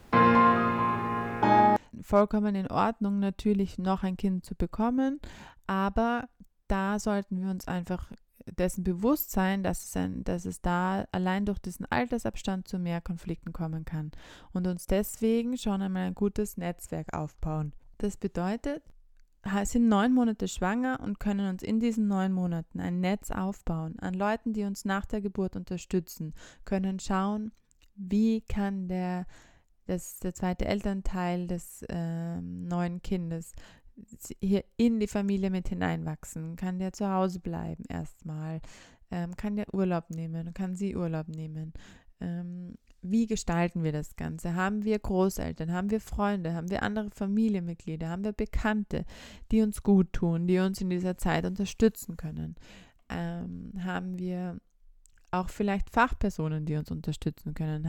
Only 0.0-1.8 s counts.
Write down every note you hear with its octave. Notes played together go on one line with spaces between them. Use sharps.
A#2 F3 A#3 F4 C6
C6
D#6
C6
A#2 G#3 D#4 G#5